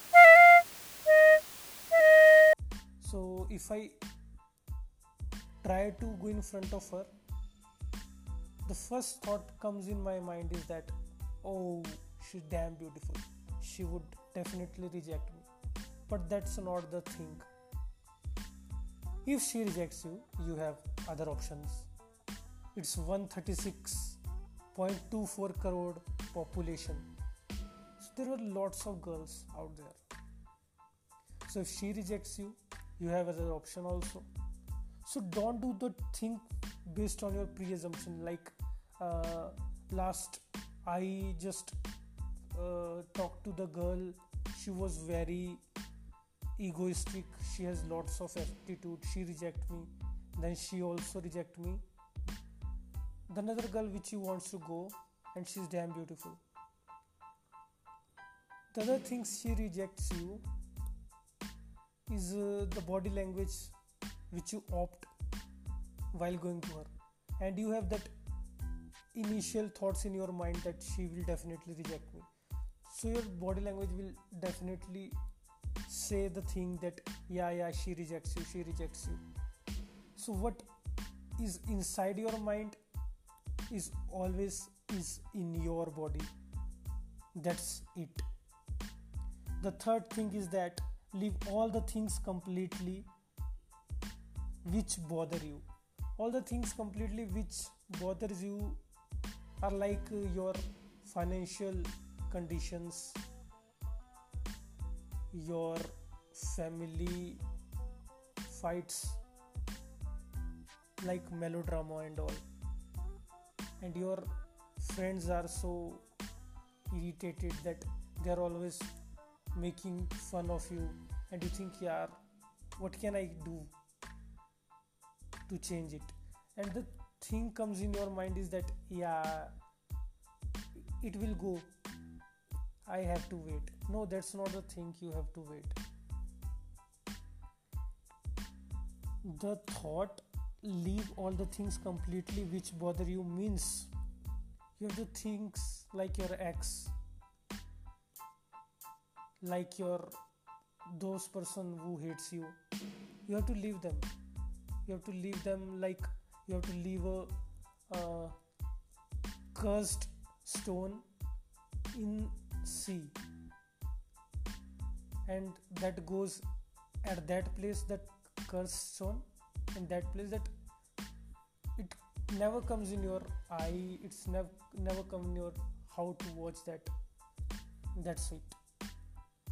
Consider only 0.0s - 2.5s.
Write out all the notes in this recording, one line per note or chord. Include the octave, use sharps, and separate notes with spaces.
F5
E5
F5
D#5
E5
D#5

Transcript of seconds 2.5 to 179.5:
So if i try to go in front of her the first thought comes in my mind is that oh she's damn beautiful. She would definitely reject me. But that's not the thing if she rejects you you have other options. It's 136.24 crore population. So there are lots of girls out there. So if she rejects you you have other option also. So don't do the thing based on your pre-assumption. Like uh, last i just uh, talked to the girl she was very egoistic. She has lots of attitude she reject me. Then she also reject me. The another girl which she wants to go and she's damn beautiful. The other things she rejects you is uh, the body language which you opt while going to her. And you have that initial thoughts in your mind that she will definitely reject me. So your body language will definitely say the thing that yeah yeah she rejects you she rejects you. So what is inside your mind is always is in your body. That's it. The third thing is that leave all the things completely which bother you. All the things completely which bothers you are like your financial conditions your family fights like melodrama and all. And your friends are so irritated that they are always making fun of you. And you think yeah what can i do to change it? And the thing comes in your mind is that yeah it will go I have to wait. No, that's not the thing you have to wait. The thought, leave all the things completely which bother you means you have to think like your ex, like your those person who hates you. You have to leave them. You have to leave them like you have to leave a, a cursed stone in sea and that goes at that place that curse stone in that place that it never comes in your eye it's never never come in your how to watch that. That's it.